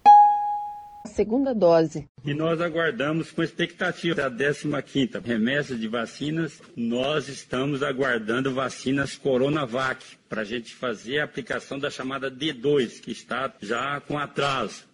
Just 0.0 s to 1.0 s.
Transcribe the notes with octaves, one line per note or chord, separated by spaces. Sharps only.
G#5